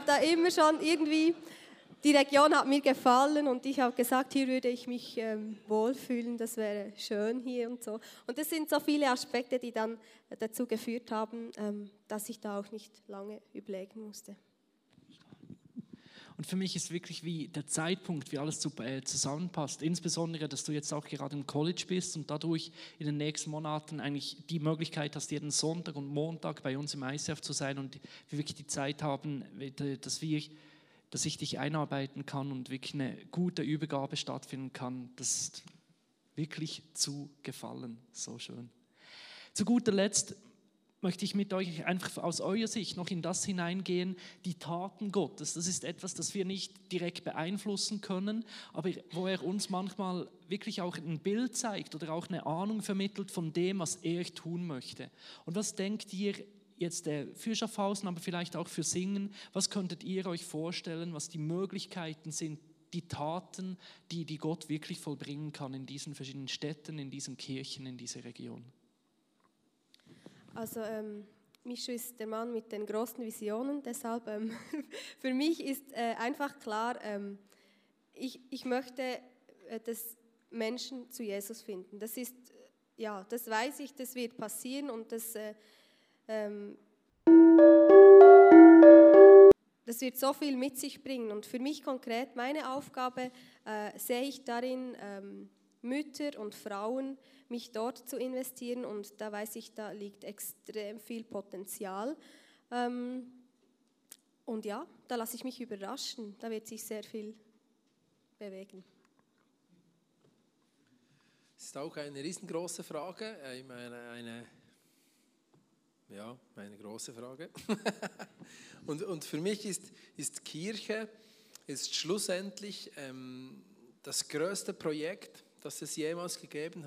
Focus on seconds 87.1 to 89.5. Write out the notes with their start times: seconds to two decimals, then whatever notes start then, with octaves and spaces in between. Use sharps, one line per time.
87.27 E4
87.58 D5
87.90 G4
88.21 F5
88.52 E4
88.83 D5
89.14 G4